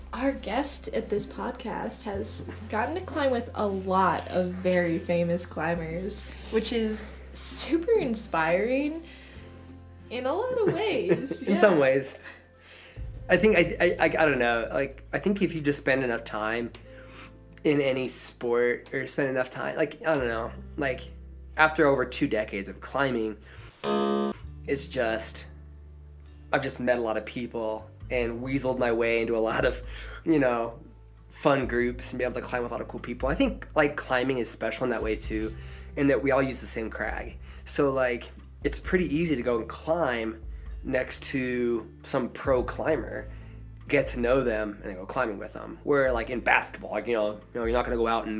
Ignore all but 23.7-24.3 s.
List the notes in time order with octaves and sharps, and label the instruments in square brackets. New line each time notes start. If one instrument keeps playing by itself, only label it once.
[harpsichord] C#2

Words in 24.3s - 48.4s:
it's just I've just met a lot of people and weaseled my way into a lot of, you know, fun groups and be able to climb with a lot of cool people. I think like climbing is special in that way too, in that we all use the same crag. So like it's pretty easy to go and climb next to some pro climber, get to know them, and then go climbing with them. Where like in basketball, like you know, you know, you're not gonna go out and